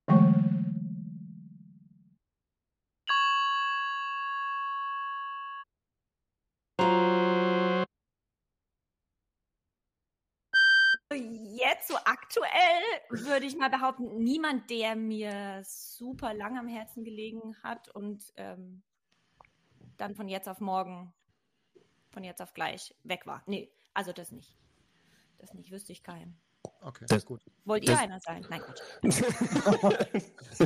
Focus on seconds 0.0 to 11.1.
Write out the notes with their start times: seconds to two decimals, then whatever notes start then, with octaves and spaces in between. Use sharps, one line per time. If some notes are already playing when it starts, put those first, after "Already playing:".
0.08 D3 E3 F#3 G#3 A3 C#6
3.07 C#6 G#6 F7 F#7
6.79 F#3 F4 C5 A#5
10.54 G6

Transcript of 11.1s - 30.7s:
jetzt so aktuell würde ich mal behaupten, niemand, der mir super lang am Herzen gelegen hat und ähm, dann von jetzt auf morgen, von jetzt auf gleich weg war. Nee, also das nicht. Das nicht, wüsste ich keinen. Okay, Das- gut. Wollt ihr Das- einer sein? Nein, gut.